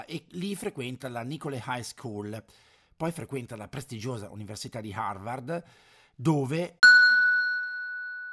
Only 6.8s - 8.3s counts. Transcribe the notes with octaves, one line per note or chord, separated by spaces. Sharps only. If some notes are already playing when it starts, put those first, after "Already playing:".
F#6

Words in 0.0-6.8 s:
e lì frequenta la Nicolay High School. Poi frequenta la prestigiosa Università di Harvard, dove,